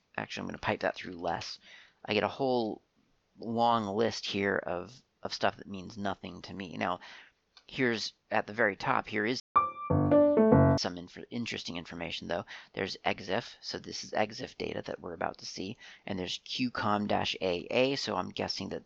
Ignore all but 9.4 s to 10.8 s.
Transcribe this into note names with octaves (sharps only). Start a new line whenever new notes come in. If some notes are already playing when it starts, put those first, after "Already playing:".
D6
G1
D4
A3
F#1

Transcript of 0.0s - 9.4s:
Actually, I'm going to pipe that through less. I get a whole long list here of of stuff that means nothing to me. Now, Here's at the very top, here is